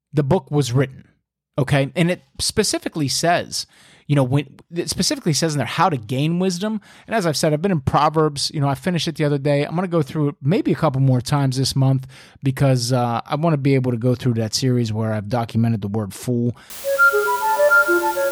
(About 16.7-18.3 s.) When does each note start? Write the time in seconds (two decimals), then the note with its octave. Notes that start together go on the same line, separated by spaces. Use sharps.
16.85 C#5
16.98 F6
17.13 G#4
17.27 B5
17.41 A5
17.58 D5
17.70 F6
17.88 F4
18.02 A5
18.16 C#5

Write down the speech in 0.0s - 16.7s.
The book was written, okay? And it specifically says, you know, when it specifically says in there how to gain wisdom. And as I've said, I've been in Proverbs. You know, I finished it the other day. I'm going to go through it maybe a couple more times this month because uh, I want to be able to go through that series where I've documented the word fool.